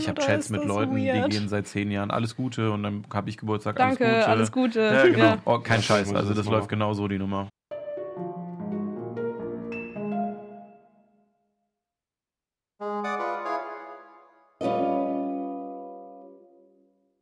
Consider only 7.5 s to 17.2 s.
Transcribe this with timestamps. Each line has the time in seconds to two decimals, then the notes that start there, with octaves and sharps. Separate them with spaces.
7.71 D5
7.97 F#4
8.17 F3
8.59 G#2
8.72 F#4
8.96 A#2
9.17 A#4
9.39 A#1
9.72 E7
9.96 G#3
10.12 F5
12.81 G#3
13.04 D5 F#5 D6 D#6
13.19 F4 B4
13.45 E4 G#4 C#5 F5
14.61 G3 C#4 F4 B4 D#5